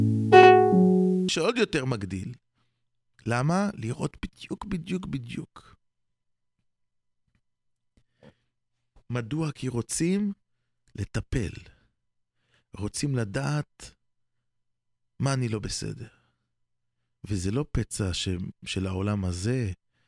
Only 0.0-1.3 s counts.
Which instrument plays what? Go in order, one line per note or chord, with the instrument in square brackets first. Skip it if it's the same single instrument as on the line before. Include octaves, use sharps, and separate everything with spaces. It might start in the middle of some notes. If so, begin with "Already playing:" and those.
Already playing: [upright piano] A2 C#4
[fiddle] F#4 [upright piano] G#4
[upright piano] F#3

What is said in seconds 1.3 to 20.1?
שעוד יותר מגדיל. למה? לראות בדיוק, בדיוק, בדיוק. מדוע? כי רוצים לטפל. רוצים לדעת מה אני לא בסדר. וזה לא פצע ש... של העולם הזה,